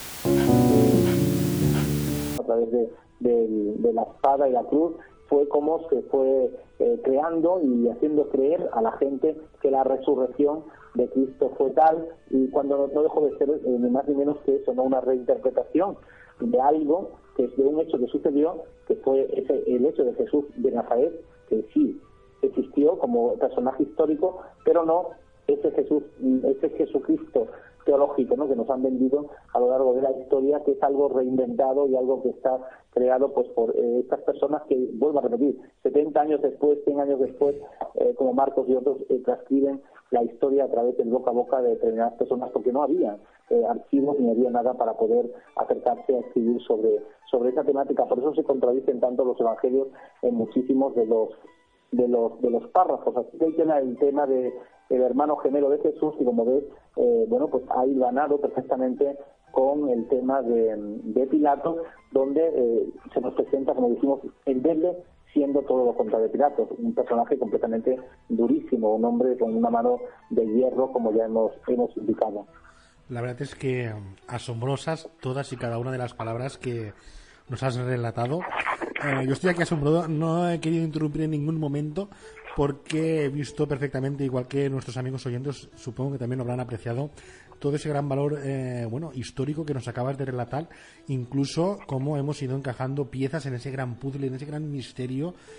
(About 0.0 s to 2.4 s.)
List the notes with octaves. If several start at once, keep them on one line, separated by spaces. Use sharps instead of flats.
C#2 C#4 F4
B2 B3 D4
B2 A3 C#4
F#2 C#4 F4
D3
D3
D2
D3
D3